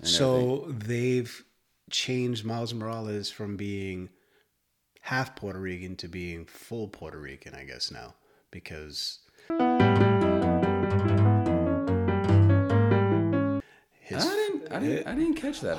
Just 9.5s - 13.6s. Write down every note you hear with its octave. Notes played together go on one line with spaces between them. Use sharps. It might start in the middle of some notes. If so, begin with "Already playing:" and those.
Already playing: E4
B3
A2 G3
A#2
A2 G3
F2 E4
F2 B3
F#2 G3
G3
G2
G#2
G2 E4
G#2
B3
F2 E3
C#4
F#2 A#3
G3
G#2
G2 E3
C#4
G#2 A#3
G3
E3
C#4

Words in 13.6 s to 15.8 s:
his. I didn't, I didn't, I didn't catch that.